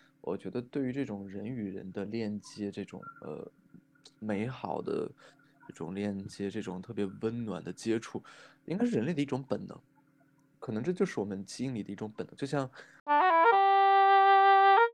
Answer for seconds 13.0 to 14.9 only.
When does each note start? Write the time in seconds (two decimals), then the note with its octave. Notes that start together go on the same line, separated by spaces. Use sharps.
13.08 D4
13.21 F#4
13.30 E4
13.45 A#4
13.52 G4
14.78 A#4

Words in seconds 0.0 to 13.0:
我觉得对于这种人与人的链接，这种呃美好的这种链接，这种特别温暖的接触，应该是人类的一种本能，可能这就是我们基因里的一种本能。就像